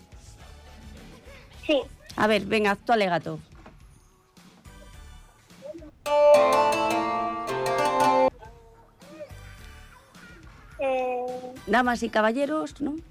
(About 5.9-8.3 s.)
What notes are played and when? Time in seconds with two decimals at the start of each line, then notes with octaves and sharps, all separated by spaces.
6.06 D4
6.34 A2 F3 A3 C4
6.53 D4
6.72 E4
6.90 A#3
7.47 C3 F3 A3
7.66 A#3
7.78 D4
7.85 C4
8.00 D4
8.04 C4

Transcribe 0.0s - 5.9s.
Sí. A ver, venga, haz tu alegato.